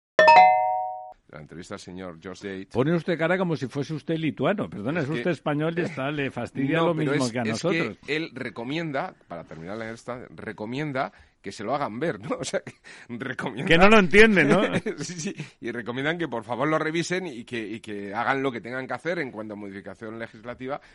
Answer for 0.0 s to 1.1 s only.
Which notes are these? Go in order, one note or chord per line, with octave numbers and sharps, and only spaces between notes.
D#5
A#5
F#5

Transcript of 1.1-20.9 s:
la entrevista al señor George Yates. Pone usted cara como si fuese usted lituano, perdón, es, usted español y está, le fastidia lo mismo que a nosotros. Que él recomienda, para terminar la esta, recomienda que se lo hagan ver, ¿no? O sea, que recomiendan... Que no lo entienden, ¿no? sí, sí, y recomiendan que por favor lo revisen y que, y que hagan lo que tengan que hacer en cuanto a modificación legislativa.